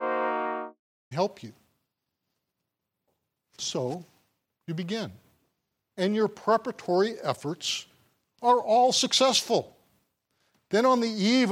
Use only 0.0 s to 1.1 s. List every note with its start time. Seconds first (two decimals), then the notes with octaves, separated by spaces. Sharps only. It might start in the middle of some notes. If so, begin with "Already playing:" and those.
Already playing: A#3 D#4 F#4 C5